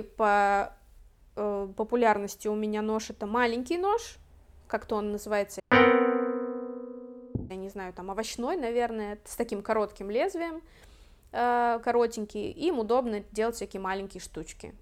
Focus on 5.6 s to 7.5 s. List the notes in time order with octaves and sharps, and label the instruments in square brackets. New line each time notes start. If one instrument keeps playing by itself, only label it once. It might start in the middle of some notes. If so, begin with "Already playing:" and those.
[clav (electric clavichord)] B3 C4 A#4 F#5 G5